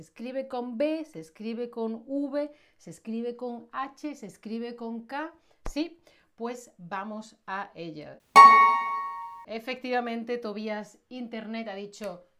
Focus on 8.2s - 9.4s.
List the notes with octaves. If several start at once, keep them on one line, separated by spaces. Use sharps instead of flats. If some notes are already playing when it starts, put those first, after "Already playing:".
A#5 C#6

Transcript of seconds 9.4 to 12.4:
Efectivamente, Tobías Internet ha dicho,